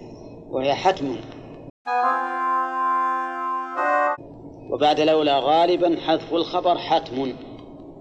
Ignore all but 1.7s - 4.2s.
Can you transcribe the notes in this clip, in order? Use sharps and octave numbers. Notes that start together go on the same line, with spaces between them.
B3 G#5
C4 F4
D4 F#4 C5 D#5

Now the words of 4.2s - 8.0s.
وبعد لولا غالبا حذف الخبر حتم.